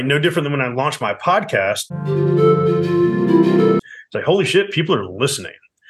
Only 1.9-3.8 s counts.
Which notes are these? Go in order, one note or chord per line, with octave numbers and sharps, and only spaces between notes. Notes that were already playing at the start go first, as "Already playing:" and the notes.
Already playing: G2 D3 F3
G4
F4
F4
A4
F4
F4
C3 E3 G3 A#3
E4
F4
A4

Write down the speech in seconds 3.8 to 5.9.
It's like, holy shit, people are listening.